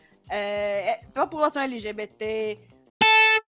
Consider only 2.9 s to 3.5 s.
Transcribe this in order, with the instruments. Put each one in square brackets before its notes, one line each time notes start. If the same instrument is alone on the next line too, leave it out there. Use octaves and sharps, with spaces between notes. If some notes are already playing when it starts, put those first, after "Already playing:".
[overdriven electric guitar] A4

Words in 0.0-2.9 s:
é, é população LGBT,